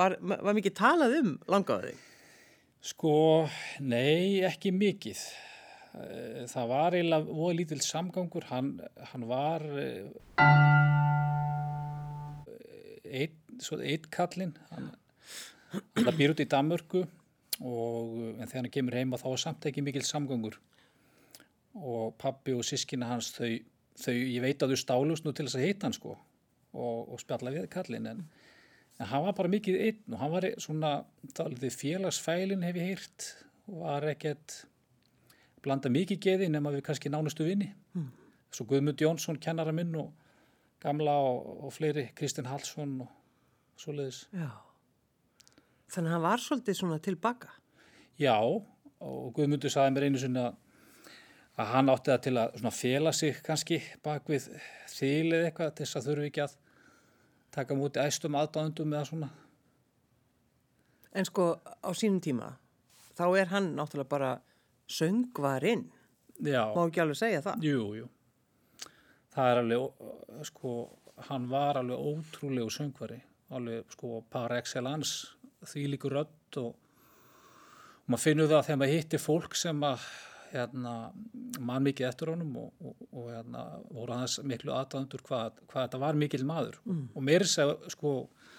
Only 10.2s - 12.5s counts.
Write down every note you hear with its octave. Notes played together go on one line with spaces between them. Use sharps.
D3 D4 F#5 A5 F6 B6